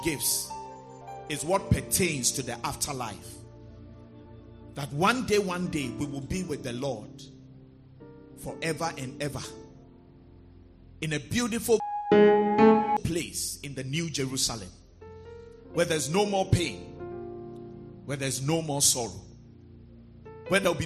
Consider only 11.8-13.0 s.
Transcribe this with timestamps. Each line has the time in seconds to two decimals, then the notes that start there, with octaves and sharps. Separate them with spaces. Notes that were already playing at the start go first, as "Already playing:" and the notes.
Already playing: G#5
12.12 G#3
12.58 A3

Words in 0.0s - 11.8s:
gives is what pertains to the afterlife. That one day, one day, we will be with the Lord forever and ever in a beautiful